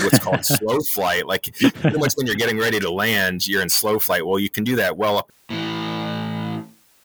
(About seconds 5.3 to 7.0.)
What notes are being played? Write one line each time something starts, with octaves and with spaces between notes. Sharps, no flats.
A2 E3